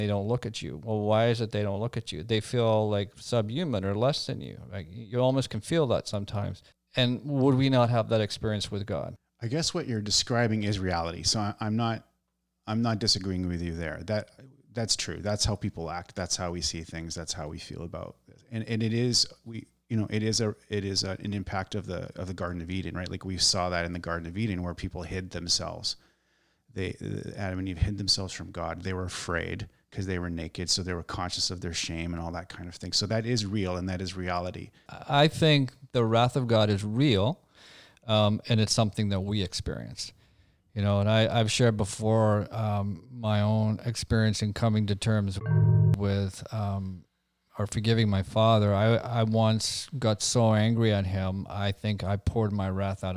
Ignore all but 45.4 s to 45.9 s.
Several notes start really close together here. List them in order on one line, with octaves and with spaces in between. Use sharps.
A2 D#3 F#2